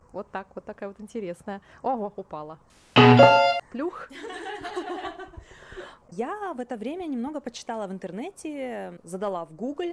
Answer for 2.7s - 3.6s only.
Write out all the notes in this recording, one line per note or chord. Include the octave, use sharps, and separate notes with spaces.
B2 G#4
C#5 F5 A5